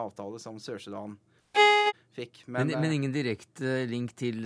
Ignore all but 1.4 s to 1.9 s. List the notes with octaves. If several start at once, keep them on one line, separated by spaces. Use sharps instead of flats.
G#4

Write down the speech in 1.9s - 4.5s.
fikk. Men, men, men, ingen direkte link til